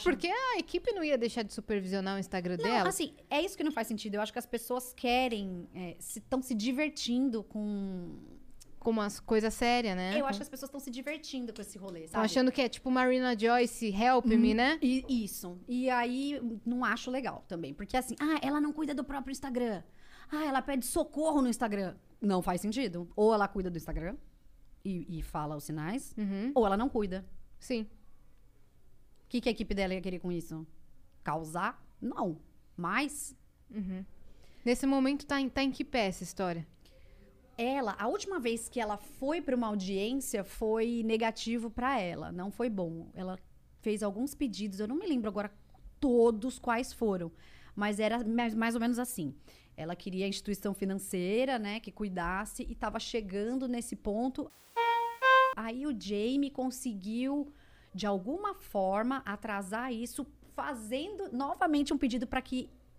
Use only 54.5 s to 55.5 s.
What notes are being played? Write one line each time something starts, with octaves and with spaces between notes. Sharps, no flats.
A#4
C5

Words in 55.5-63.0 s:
Aí o Jamie conseguiu de alguma forma atrasar isso, fazendo novamente um pedido para que